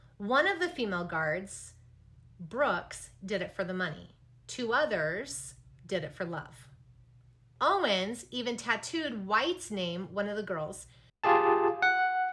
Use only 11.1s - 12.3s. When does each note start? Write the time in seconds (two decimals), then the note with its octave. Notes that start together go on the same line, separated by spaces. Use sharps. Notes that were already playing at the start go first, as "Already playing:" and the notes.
11.24 F4 G4 G#4 A5
11.82 F#5